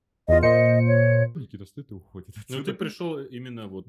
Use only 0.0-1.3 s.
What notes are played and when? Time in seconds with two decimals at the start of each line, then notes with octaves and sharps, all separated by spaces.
0.28 E2 F4 D#5
0.42 A#2 C5 D#5 C#7
0.87 C#5